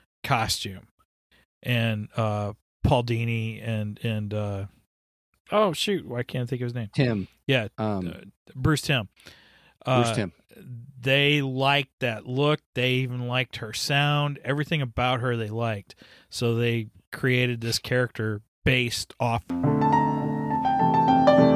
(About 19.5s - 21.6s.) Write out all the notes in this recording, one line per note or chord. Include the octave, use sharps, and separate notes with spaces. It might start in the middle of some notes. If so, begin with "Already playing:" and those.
Already playing: F2
D3 A3
A5
F2 A#5
D3 A3
F2 A5
G5
C3 E3 A3 A5
A5
F2 G5
D5
C3 E3 A3